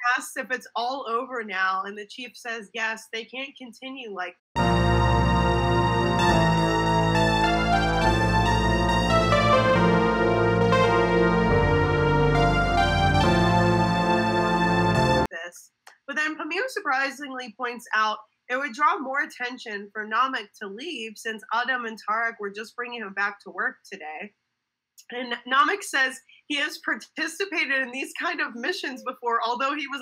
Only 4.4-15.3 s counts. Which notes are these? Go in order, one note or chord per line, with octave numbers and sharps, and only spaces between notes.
C2 A#2 F3 A#5
A5
A1 A2 E3 A#5
A#5
A#5
A5
F5
G5
G5
A#1 A2 F3 A5
A#5
A#5
E5
D5
C5
A1 A2 F3 A#4
A#4
C5
A#4
G1 F2 D3
F5
G5
G5
A1 A2 F3 A5
D2 C3 F3 A5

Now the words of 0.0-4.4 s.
asks if it's all over now, and the chief says, yes, they can't continue like